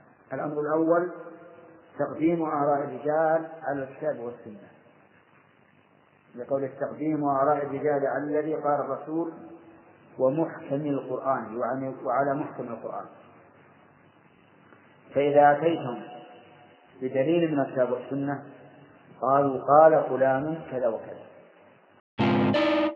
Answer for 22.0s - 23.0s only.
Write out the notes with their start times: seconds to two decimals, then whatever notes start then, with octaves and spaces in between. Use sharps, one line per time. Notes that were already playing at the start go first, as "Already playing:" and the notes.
22.19 G#2 C#3 G#3 C4 F4
22.54 D#4 E4 D5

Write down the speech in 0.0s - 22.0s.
الأمر الأول تقديم آراء الرجال على الكتاب والسنة. لقول التقديم وآراء الرجال على الذي قال الرسول ومحكم القرآن وعلى محكم القرآن. فإذا أتيتم بدليل من الكتاب والسنة قالوا قال فلان كذا وكذا.